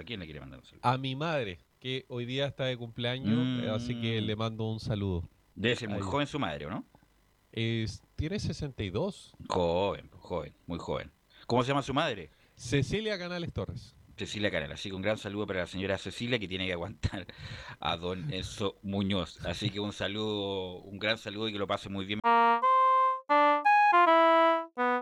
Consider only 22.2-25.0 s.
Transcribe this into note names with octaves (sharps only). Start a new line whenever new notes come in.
A#3
C5
D4
G#5
F4
E4
B3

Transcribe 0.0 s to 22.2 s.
¿A quién le quiere mandar un saludo? A mi madre, que hoy día está de cumpleaños, Mm. eh, así que le mando un saludo. Debe ser muy Ahí. joven su madre, ¿o no? Es, tiene 62. Joven, joven, muy joven. ¿Cómo se llama su madre? Cecilia Canales Torres. Cecilia Canela. Así que un gran saludo para la señora Cecilia que tiene que aguantar a don Enzo Muñoz. Así que un saludo, un gran saludo y que lo pase muy bien.